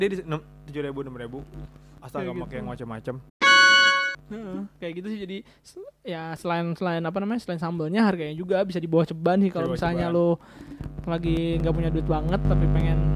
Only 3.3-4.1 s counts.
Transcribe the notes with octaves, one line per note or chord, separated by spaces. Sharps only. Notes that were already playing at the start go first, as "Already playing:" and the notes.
C#5 F#6